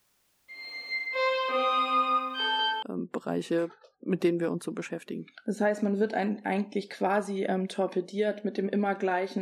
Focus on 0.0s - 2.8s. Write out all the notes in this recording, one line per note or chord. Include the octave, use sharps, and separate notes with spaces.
C7
C5
C4 D#6
A4 G6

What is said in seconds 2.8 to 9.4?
ähm, Bereiche, mit denen wir uns so beschäftigen. Das heißt, man wird ein, eigentlich quasi ähm, torpediert mit dem immer gleichen.